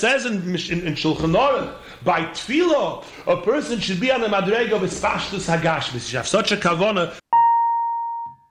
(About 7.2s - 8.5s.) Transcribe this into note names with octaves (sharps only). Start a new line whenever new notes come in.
A#5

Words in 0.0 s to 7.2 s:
says in, in, in Shulchan Aruch, by tefillah, a person should be on the madrega of his pashtus hagash. Have such a kavana